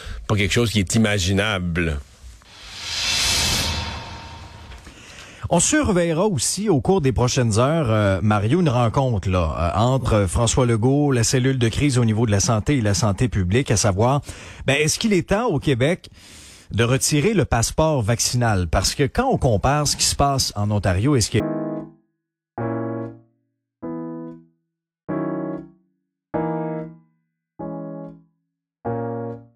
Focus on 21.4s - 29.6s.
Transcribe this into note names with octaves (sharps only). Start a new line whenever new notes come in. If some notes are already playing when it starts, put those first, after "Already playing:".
Already playing: D#3 G#3 B3 E4
A#2 A#3 C#4 E4
E3 B3 E4
D#3 F#3 C#4 E4
E3 A#3 D#4
E3 G#3 C#4
A#2 A#3 C#4